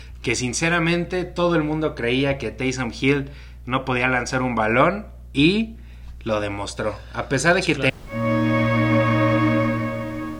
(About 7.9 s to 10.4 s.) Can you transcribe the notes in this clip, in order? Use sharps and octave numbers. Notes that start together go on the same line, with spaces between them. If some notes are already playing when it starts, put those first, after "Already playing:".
A#2 D#4 C#5